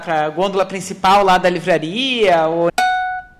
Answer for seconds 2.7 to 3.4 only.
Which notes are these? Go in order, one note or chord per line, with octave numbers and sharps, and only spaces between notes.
F#5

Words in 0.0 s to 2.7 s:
a gôndola principal lá da livraria ou